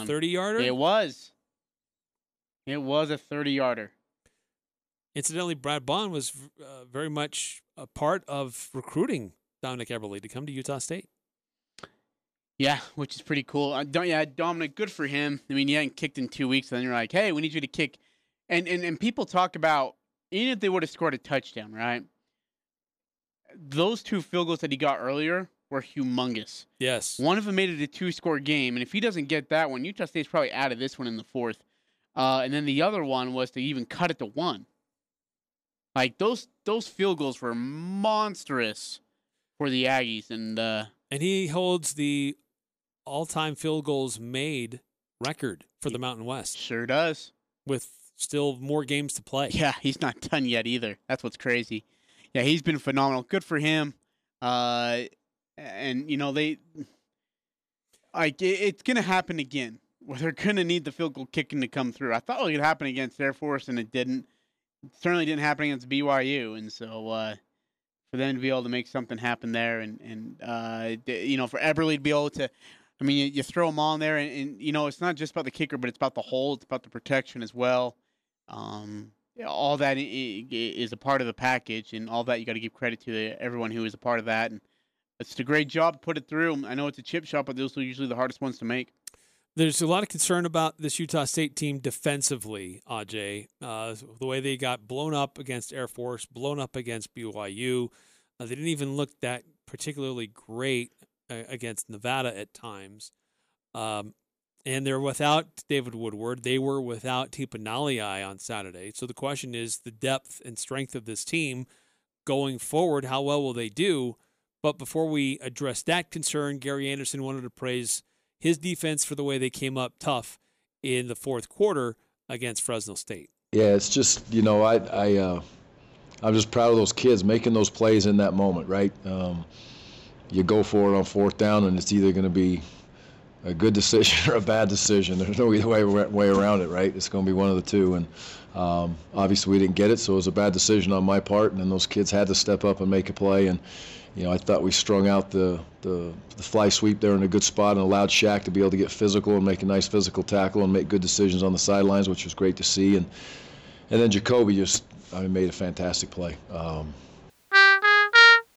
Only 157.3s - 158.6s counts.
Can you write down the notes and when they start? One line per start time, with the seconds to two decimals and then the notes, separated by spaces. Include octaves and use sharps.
157.53 G4
157.83 G#4
158.14 A#4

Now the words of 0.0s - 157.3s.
it a 30 yarder? It was. It was a 30 yarder. Incidentally, Brad Bond was uh, very much a part of recruiting Dominik Eberle to come to Utah State. Yeah, which is pretty cool. Uh, don't, yeah, Dominik, good for him. I mean, he hadn't kicked in two weeks, and then you're like, hey, we need you to kick. And, and, and people talk about, even if they would have scored a touchdown, right? Those two field goals that he got earlier were humongous. Yes. One of them made it a two score game, and if he doesn't get that one, Utah State's probably out of this one in the fourth. Uh, and then the other one was to even cut it to one. Like those those field goals were monstrous for the Aggies, and uh, And he holds the all-time field goals made record for the Mountain West sure does. with still more games to play. Yeah, he's not done yet either. That's what's crazy. Yeah, he's been phenomenal. Good for him. Uh, and you know they like it, it's gonna happen again. Where they're gonna need the field goal kicking to come through. I thought it would happen against Air Force, and it didn't. It certainly didn't happen against BYU, and so uh, for them to be able to make something happen there, and and uh, you know for Eberle to be able to. I mean, you, you throw them on there, and, and you know it's not just about the kicker, but it's about the hole. It's about the protection as well. Um, yeah, all that is a part of the package, and all that you got to give credit to everyone who is a part of that. And it's a great job to put it through. I know it's a chip shot, but those are usually the hardest ones to make. There's a lot of concern about this Utah State team defensively, Aj. Uh, the way they got blown up against Air Force, blown up against BYU. Uh, they didn't even look that particularly great uh, against Nevada at times. Um, and they're without David Woodward. They were without Tipa Galeai on Saturday. So the question is the depth and strength of this team going forward. How well will they do? But before we address that concern, Gary Anderson wanted to praise his defense for the way they came up tough in the fourth quarter against Fresno State. Yeah, it's just you know I I uh, I'm just proud of those kids making those plays in that moment, right? Um, you go for it on fourth down, and it's either going to be a good decision or a bad decision. There's no either way way around it, right? It's going to be one of the two, and um, obviously we didn't get it, so it was a bad decision on my part. And then those kids had to step up and make a play, and you know I thought we strung out the the, the fly sweep there in a good spot and allowed Shaq to be able to get physical and make a nice physical tackle and make good decisions on the sidelines, which was great to see. And and then Jacoby just I mean, made a fantastic play. Um,